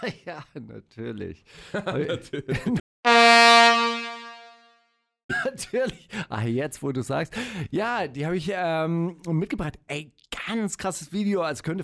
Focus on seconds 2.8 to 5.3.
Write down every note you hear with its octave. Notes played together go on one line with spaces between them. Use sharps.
A#3